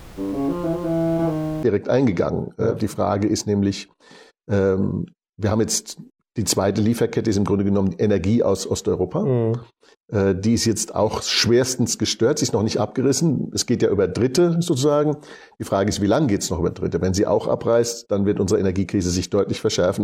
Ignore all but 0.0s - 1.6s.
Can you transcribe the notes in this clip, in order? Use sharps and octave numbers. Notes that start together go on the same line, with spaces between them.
G2
C#3
F3
E3
F3
E3
E3
D#3